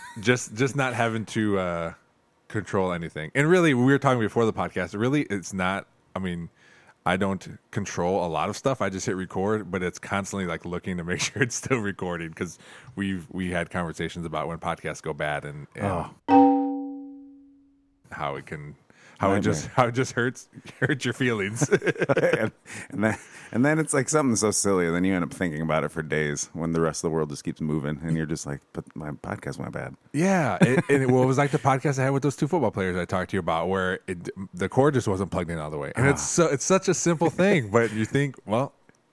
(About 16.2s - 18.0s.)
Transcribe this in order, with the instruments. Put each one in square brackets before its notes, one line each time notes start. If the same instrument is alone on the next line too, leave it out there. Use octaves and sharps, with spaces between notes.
[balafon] C#4 B4 G5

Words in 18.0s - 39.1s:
how it can how it just how it just hurts hurts your feelings. and, and then and then it's like something so silly, and then you end up thinking about it for days when the rest of the world just keeps moving, and you're just like, but my podcast went bad. Yeah, it, and it, well, it was like the podcast I had with those two football players I talked to you about, where it, the cord just wasn't plugged in all the way, and it's ah. so it's such a simple thing, but you think, well,